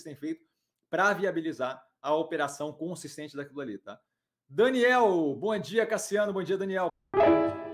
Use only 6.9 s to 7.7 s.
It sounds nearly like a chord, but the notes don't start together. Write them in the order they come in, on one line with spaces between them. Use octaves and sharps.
G4 G#4 E5 D5 E4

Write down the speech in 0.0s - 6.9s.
têm feito para viabilizar a operação consistente daquilo ali. Tá? Daniel, bom dia, Cassiano. Bom dia, Daniel.